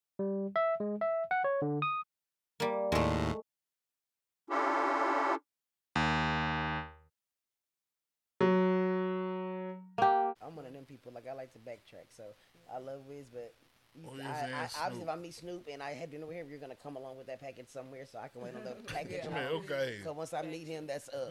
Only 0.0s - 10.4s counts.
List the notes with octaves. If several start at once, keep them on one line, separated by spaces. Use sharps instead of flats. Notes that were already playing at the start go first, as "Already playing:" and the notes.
G3
E5
G#3
E5
F#5
C#5
D3
D#6
G3 A#3
D#2 A2 G#3 A3
C#4 D4 E4 F4 G4 A4
D#2
F#3
A#3 G4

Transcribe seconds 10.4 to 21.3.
I'm one of them people. Like I like to backtrack, so I love Wiz, but. Oh, I, you're I, saying obviously, if I meet Snoop and I have dinner with him, you're gonna come along with that package somewhere, so I can wait on the package. Yeah. Man, okay. So once I meet him, that's up.